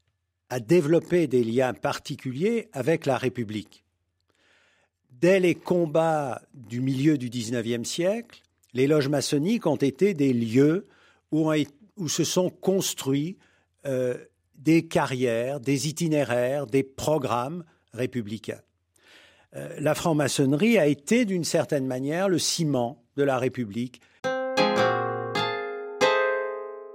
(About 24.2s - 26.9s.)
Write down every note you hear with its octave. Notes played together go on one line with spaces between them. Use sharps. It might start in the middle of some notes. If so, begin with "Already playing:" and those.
C4
F3 G#3 C4 G#4 G#5
A#2 C4 F#4
G#4 F5 A5
G#4 A4 C5 D#5 E5 A5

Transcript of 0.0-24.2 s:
a développé des liens particuliers avec la République. Dès les combats du milieu du XIXe siècle, les loges maçonniques ont été des lieux où, où se sont construits euh, des carrières, des itinéraires, des programmes républicains. Euh, la franc-maçonnerie a été d'une certaine manière le ciment de la République